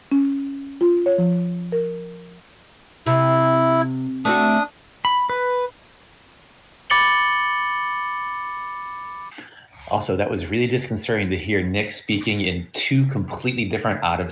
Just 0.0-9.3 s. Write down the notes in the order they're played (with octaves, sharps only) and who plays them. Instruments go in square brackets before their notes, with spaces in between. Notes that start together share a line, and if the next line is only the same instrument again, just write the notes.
[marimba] C#4
F4
C#5
F3
A#4
[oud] C3 [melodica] E4
[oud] A3 C4 F#4 [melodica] D4 D#6
[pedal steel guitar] B5
B4
[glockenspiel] B5 D6 A6 C#7 F#7 G7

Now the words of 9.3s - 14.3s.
Also, that was really disconcerting to hear Nick speaking in two completely different out of